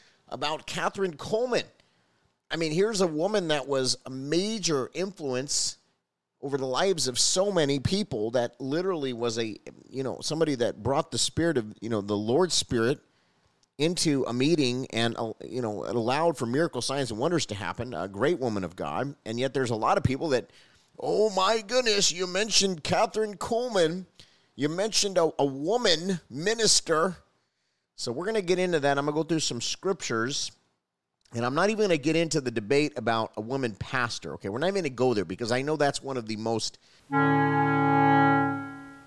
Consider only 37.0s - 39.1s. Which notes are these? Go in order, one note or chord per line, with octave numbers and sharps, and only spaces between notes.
A2 D3 C#4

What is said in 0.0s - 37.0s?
about Kathryn Kuhlman. I mean, here's a woman that was a major influence over the lives of so many people that literally was a, you know, somebody that brought the spirit of, you know, the Lord's spirit into a meeting and, uh, you know, it allowed for miracle signs and wonders to happen. A great woman of God. And yet there's a lot of people that, oh my goodness, you mentioned Kathryn Kuhlman. You mentioned a, a woman minister so we're going to get into that. I'm going to go through some scriptures. And I'm not even going to get into the debate about a woman pastor. Okay, we're not even going to go there because I know that's one of the most